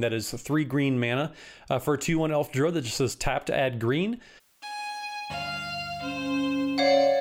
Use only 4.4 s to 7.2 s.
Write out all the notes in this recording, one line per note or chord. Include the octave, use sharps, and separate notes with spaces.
G#5
D2 G2 F5
C#4 C5
C#5 D5 F5 F#5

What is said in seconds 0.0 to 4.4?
That is three green mana uh, for a two one elf druid that just says tap to add green